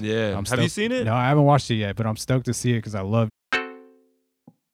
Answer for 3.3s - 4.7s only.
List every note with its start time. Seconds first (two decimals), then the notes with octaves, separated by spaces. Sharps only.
3.53 C4 F#4 A4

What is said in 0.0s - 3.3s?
Yeah. I'm Have you seen it? No, I haven't watched it yet, but I'm stoked to see it because I love